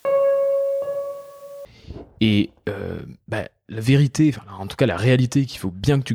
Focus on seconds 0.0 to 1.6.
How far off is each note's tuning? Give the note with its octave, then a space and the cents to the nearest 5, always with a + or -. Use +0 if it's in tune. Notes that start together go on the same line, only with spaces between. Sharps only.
C#5 -5
C#5 +25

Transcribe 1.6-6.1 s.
Et euh, bah, la vérité, en tout cas la réalité qu'il faut bien que tu